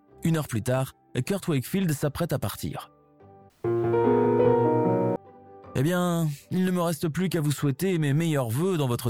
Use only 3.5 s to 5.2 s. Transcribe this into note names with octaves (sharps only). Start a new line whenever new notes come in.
A#2
A#2
A#4
B3 G#4
A#2
B4
B2 A#4
D#4
F#3